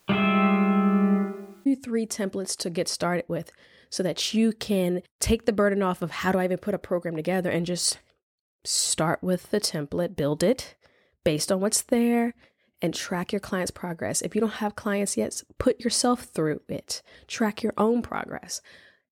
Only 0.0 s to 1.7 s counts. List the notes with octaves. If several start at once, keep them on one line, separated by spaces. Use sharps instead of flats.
G3 G#3 F4 G4 E5